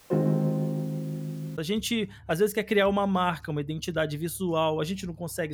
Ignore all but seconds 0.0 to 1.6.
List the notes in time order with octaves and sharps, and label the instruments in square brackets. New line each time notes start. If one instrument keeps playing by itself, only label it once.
[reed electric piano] D#3 G#3 C4 F4 F#4 C5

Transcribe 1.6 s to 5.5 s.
A gente, às vezes, quer criar uma marca, uma identidade visual, a gente não consegue